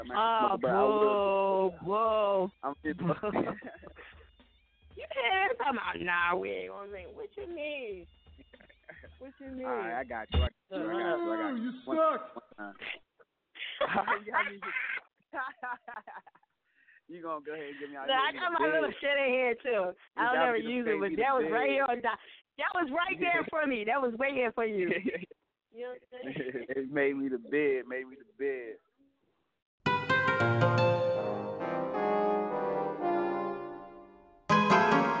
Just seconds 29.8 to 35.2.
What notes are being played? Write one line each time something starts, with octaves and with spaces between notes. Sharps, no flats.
B4
C5
A#4
A#2
F3
A5
G#2 C3 D#3
B2 E3 F3 G3 C4
F#3 G#3 D4 D#4 F#4 G#4
F2 D#3 G3 D4 B4
C#3 G3 D4 F4
G#3 B4 G#5
A3 B3 F4 G#4 A4 G5
A#3 C#4